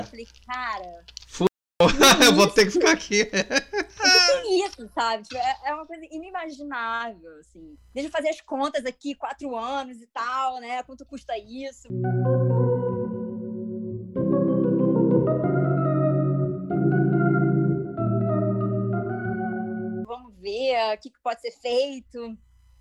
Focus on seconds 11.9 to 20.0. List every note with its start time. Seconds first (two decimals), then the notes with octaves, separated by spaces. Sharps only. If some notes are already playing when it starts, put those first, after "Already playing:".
Already playing: B2 F#3
12.04 F#4 F#5
12.25 C4 C5
12.50 A#4
12.57 B3 B4
12.89 A2 F#3
14.16 C3 E3 G3 C4 C5
14.32 C#4 C#5
14.48 C4 C5
14.64 B3 B4
14.79 C4 C5
14.95 A#3 A#4
15.11 B3 B4
15.27 D#4 D#5
15.43 C#3 F#3 F4 F5
15.54 F5
15.64 E4 E5
15.77 E5
15.85 D#4 D#5
16.70 C#3 E3 G3 F4 F5
16.92 F#4 F#5
17.12 F4 F5
17.97 A#2 G3 E4 E5
18.21 E5
18.29 D#4 D#5
18.61 D#4 D#5
18.93 F4 F5
19.09 F#4 F#5
19.25 A2 F#3